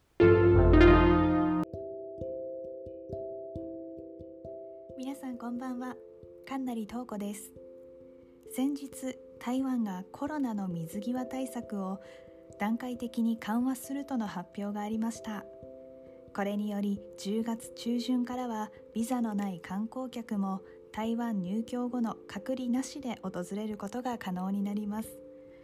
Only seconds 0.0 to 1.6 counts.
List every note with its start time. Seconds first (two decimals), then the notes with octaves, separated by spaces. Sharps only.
0.20 A1 G2 F3 F4 A4
0.54 G1 F2 C3
0.73 D#4
0.81 F4
0.88 F3 D#4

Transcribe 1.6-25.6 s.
皆さんこんばんは。神成東子です。先日台湾がコロナの水際対策を段階的に緩和するとの発表がありました。これにより10月中旬からはビザのない観光客も 台湾入境後の隔離なしで訪れることが可能になります。